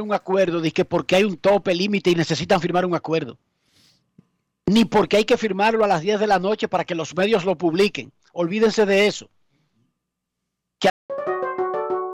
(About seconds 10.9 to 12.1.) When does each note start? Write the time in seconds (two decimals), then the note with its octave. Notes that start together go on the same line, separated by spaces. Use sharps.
11.10 C#5
11.18 D5
11.27 F#4 D#5
11.42 C5
11.58 F#4
11.74 A4 D5
11.90 F#4